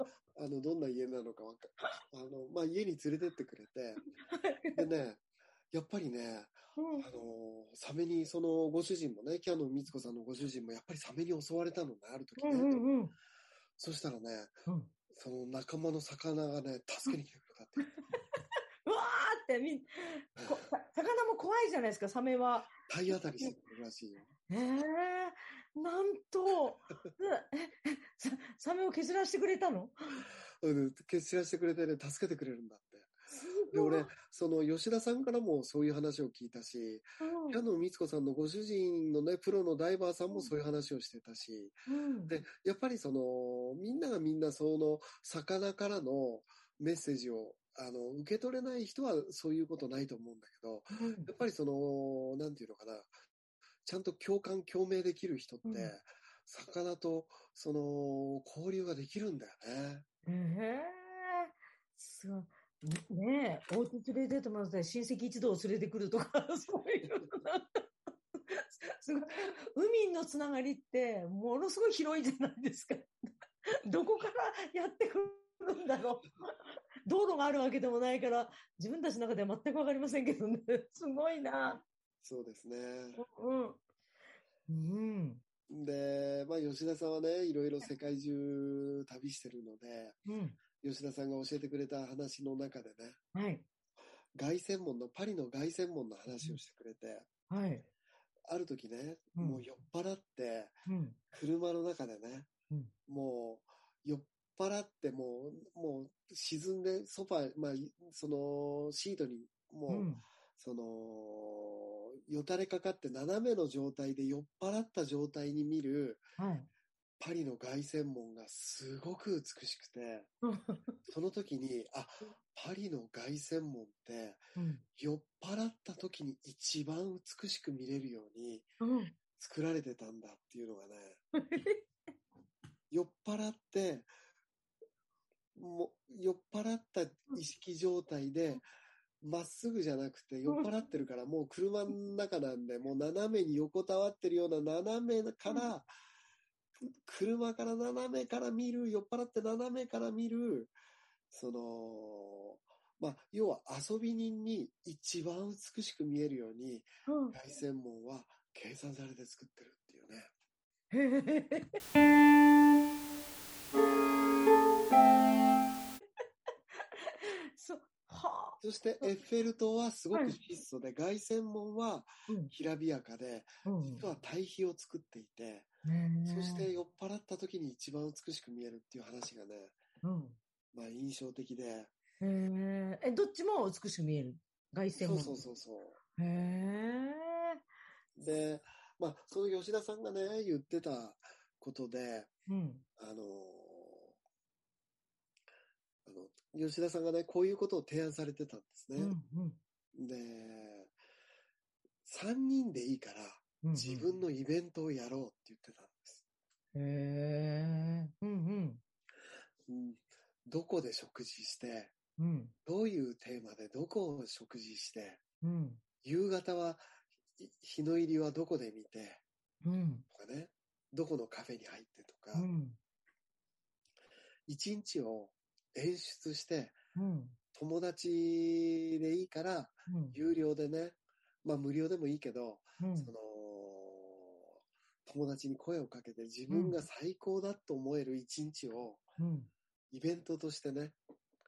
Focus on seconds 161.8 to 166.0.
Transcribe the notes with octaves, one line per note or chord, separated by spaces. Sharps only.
D4
A#3 C#4 G#4 A4 E5
A4 A5
A3 C4 C5 E5 G5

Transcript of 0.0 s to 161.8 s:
あの、どんな家なのかわかあの、まあ、家に連れてってくれて、でね、やっぱりね、うんあの、サメに、そのご主人もね、キャノン光子さんのご主人もやっぱりサメに襲われたのね、ある時ね。うんうんうんそしたらね、うんその仲間の魚がね、助けに来てくれたって。うわーってみ魚も怖いじゃないですかサメは。体当たりしてくれるらしいよ。えー、なんとサメを削らしてくれたの？うん、決知らせてくれてね、助けてくれるんだって。すで、俺、その吉田さんからもそういう話を聞いたし、うん。キャノン光子さんのご主人のね、プロのダイバーさんもそういう話をしてたし、うん。で、やっぱりその、みんながみんなその、魚からのメッセージを、あの、受け取れない人はそういうことないと思うんだけど、うん。やっぱりその、なんていうのかな、ちゃんと共感、共鳴できる人って、うん。魚と、その、交流ができるんだよね。ええすごい。ねえ、お家連れてってもらって親戚一同連れてくるとか、 そういうのがすごい。海のつながりって、ものすごい広いじゃないですか。どこからやってくるんだろう。道路があるわけでもないから、自分たちの中では全くわかりませんけどね。すごいな。そうですね。うん。うん。で、まあ、吉田さんはね、いろいろ世界中旅してるので、うん。吉田さんが教えてくれた話の中でね、はい。凱旋門の、パリの凱旋門の話をしてくれて、はい。ある時ね、うんもう酔っ払って、うん。車の中でね、うんもう酔っ払ってもう、もう沈んで、ソファ、まあ、そのシートにもう、うん。その、よたれかかって斜めの状態で酔っ払った状態に見るはい。パリの凱旋門がすごく美しくて、その時に、あ、パリの凱旋門ってうん。酔っ払った時に一番美しく見れるようにうん。作られてたんだっていうのがね、酔っ払って、もう酔っ払った意識状態で、まっすぐじゃなくて酔っ払ってるからもう車の中なんで、もう斜めに横たわってるような斜めから、車から斜めから見る、酔っ払って斜めから見る、その、まあ、要は遊び人に一番美しく見えるように、うん凱旋門は計算されて作ってるっていうね。